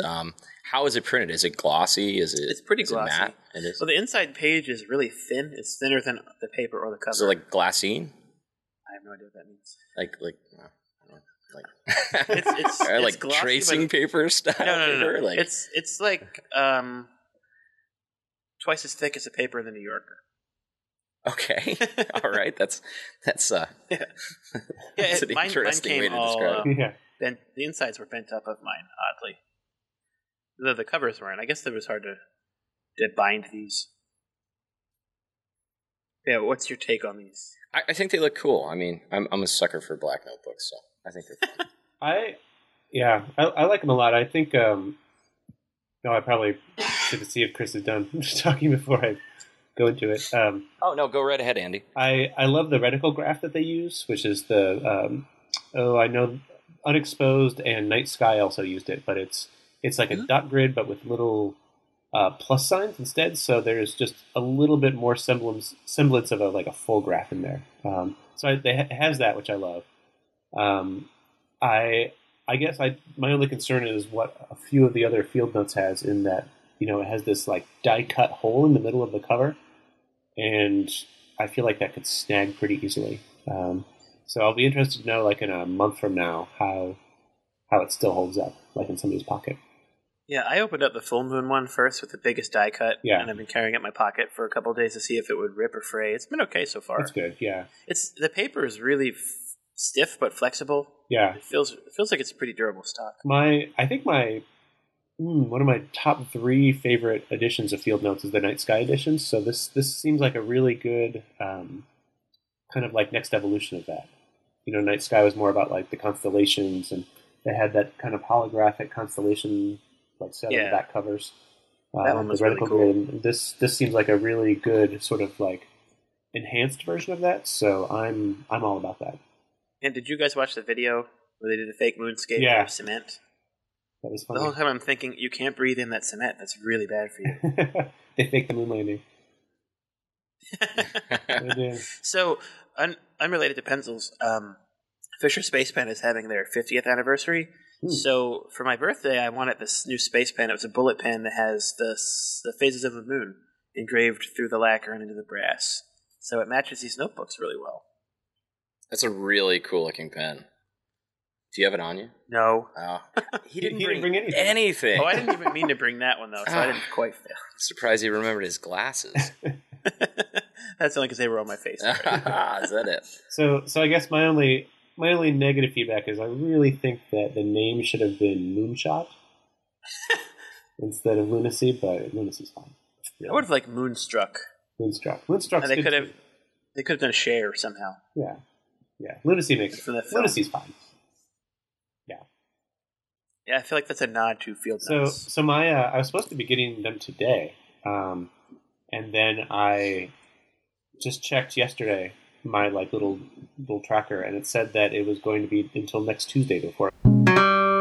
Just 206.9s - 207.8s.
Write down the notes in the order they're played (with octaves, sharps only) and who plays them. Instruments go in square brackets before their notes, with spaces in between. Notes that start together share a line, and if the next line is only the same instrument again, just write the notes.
[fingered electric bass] B2 G#3 C#4
[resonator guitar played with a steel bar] F#3
G3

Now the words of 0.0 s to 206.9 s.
Um, how is it printed? Is it glossy? Is it? Mm-hmm. It's pretty is glossy. It matte? It is. So the inside page is really thin. It's thinner than the paper or the cover. Is it like glassine? I have no idea what that means. Like like. uh, I don't know, Like, It's- it's- Or it's like glossy, tracing paper style. No, no, no, no. paper? Like, it's it's like um, twice as thick as a paper in the New Yorker. okay, all right. That's that's uh, Yeah, that's it- an mine, mine interesting came way to all. describe. It. yeah. bent, the insides were bent up of mine, oddly. The the covers weren't. I guess it was hard to to bind these. Yeah, what's your take on these? I, I think they look cool. I mean, I'm I'm a sucker for black notebooks, so I think they're fun. I, yeah, I, I like them a lot. I think, um, no, I probably should see if Chris is done talking before I go into it. Um, oh no, go right ahead, Andy. I, I love the reticle graph that they use, which is the, um, oh, I know Unexposed and Night Sky also used it, but it's, it's like a Mhm. dot grid, but with little uh, plus signs instead. So there's just a little bit more semblance, semblance of a, like a full graph in there. Um, so I, they ha- it has that, which I love. Um, I I guess I my only concern is what a few of the other field notes has in that you know it has this like die cut hole in the middle of the cover, and I feel like that could snag pretty easily. Um, so I'll be interested to know like in a month from now how how it still holds up like in somebody's pocket. Yeah, I opened up the full moon one first with the biggest die cut, Yeah. and I've been carrying it in my pocket for a couple of days to see if it would rip or fray. It's been okay so far. That's good. Yeah, It's the paper is really f- stiff but flexible. yeah. It feels it feels like it's pretty durable stock. My I think my mm, one of my top three favorite editions of Field Notes is the Night Sky edition. So this this seems like a really good um, kind of like next evolution of that. You know, Night Sky was more about like the constellations, and they had that kind of holographic constellation like set on Yeah. the back covers. Uh, That one was really cool. grid. This this seems like a really good sort of like enhanced version of that. So I'm I'm all about that. And did you guys watch the video where they did the fake moonscape Yeah. of cement? That was The whole time I'm thinking you can't breathe in that cement. That's really bad for you. they faked the moon landing. So, un- unrelated to pencils, um, Fisher Space Pen is having their 50th anniversary. Hmm. So, for my birthday, I wanted this new space pen. It was a bullet pen that has the the phases of the moon engraved through the lacquer and into the brass. So it matches these notebooks really well. That's a really cool looking pen. Do you have it on you? No. Oh, he He- didn't, he bring, didn't bring anything. anything. Oh, I didn't even mean to bring that one though, so I didn't quite fail. Surprised he remembered his glasses. That's only because they were on my face. Is that it? So, so I guess my only my only negative feedback is I really think that the name should have been Moonshot instead of Lunacy, but Lunacy's fine. I would have like Moonstruck. Moonstruck. Moonstruck. They could have they could have done a share somehow. Yeah, yeah. Lunacy makes it For the. Lunacy's fine. Yeah, Yeah, I feel like that's a nod to Field So, Notes. so my uh, I was supposed to be getting them today, um, and then I just checked yesterday my like little little tracker, and it said that it was going to be until next Tuesday before